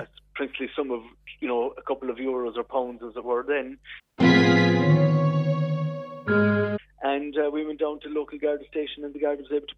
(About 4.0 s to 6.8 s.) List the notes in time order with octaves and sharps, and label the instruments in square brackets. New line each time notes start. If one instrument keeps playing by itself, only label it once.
[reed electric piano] A2 F3 [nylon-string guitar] B3 C4 [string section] F4 G#4 B6
[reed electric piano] D3 D#3 [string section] C#5
[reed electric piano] G#2 F6 G#6 [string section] G#3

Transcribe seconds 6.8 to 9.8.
And uh, we went down to local guard station and the guard was able to